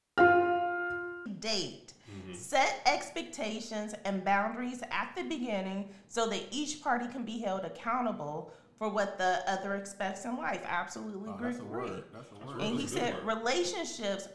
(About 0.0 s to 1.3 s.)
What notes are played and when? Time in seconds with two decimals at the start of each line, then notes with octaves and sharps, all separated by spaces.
0.18 F4 F5 F6